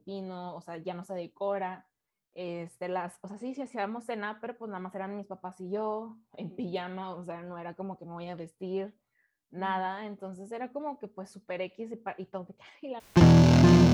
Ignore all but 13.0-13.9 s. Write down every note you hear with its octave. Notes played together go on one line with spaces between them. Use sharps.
F3
E2 B2 E3
F3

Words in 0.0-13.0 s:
pino, o sea, ya no se decora. Este, las, o sea, sí, sí hacíamos cena, pero pues nada más eran mis papás y yo en pijama, o sea, no era como que me voy a vestir, nada, entonces era como que pues súper X y, todo, y la